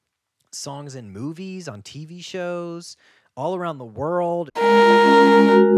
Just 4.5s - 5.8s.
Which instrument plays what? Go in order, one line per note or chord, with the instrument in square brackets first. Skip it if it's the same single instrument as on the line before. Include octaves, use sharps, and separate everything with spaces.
[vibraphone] G#3 [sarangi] A#4
[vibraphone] F4
C#4
G#3
F#4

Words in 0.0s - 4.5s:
songs in movies, on TV shows, all around the world.